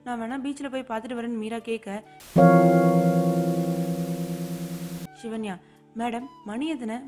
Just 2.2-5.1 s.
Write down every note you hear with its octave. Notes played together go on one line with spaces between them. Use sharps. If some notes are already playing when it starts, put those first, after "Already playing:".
E3 F3 C4 A#4 C#5 F5